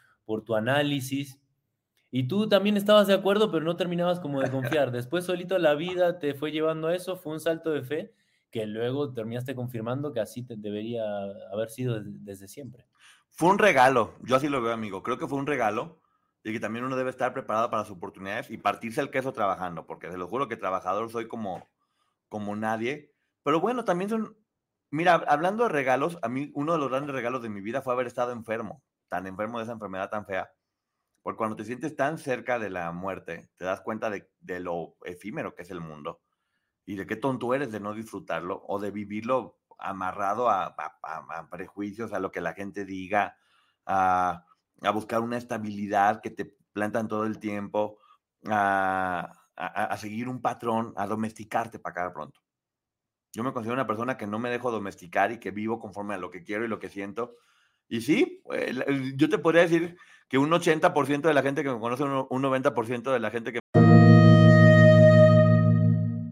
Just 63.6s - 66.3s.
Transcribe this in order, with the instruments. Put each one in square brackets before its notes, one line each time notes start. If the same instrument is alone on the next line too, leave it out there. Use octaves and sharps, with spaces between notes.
[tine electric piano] A2 E3 A#3 [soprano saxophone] D#5